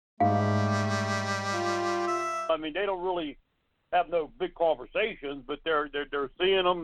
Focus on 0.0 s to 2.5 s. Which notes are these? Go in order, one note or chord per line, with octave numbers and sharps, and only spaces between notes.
G#2 G3 A3 F5
F4
E5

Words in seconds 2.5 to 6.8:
I mean, they don't really have no big conversations, but they're they're they're seeing them.